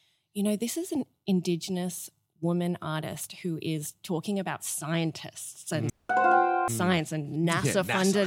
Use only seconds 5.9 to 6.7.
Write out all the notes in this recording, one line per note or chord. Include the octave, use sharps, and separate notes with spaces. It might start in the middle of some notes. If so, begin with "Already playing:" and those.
F#5
C5
F4
G5